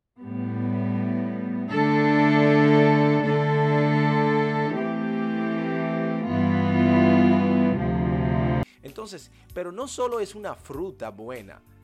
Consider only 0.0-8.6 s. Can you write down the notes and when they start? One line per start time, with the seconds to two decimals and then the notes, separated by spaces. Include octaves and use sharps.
0.20 A2 G3 B3
1.71 D3 A3 D4 A4
3.23 D3 A3 D4 A4
4.74 E3 A3 C4 G4
6.25 G2 E3 B3 F4
7.77 D2 C3 F3